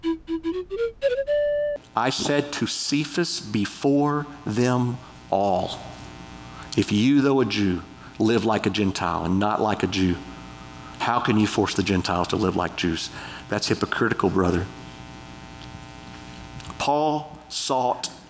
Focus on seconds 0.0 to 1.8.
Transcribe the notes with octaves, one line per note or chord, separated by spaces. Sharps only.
E4
E4
E4
F#4
G4
A#4
C#5
B4
C#5
D5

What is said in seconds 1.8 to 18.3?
I said to Cephas before them all, if you, though a Jew, live like a Gentile and not like a Jew, how can you force the Gentiles to live like Jews? That's hypocritical, brother. Paul sought